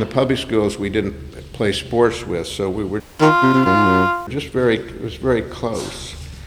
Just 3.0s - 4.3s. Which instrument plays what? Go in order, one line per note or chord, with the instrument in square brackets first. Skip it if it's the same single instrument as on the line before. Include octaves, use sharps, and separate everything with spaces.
[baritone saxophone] D#3 [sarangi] F4
[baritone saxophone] C3
C3
[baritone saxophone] F#2 [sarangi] F4
[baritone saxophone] G#2
F#2